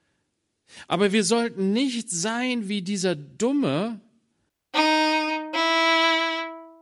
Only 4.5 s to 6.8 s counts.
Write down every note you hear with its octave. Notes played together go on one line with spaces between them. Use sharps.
D#4
E4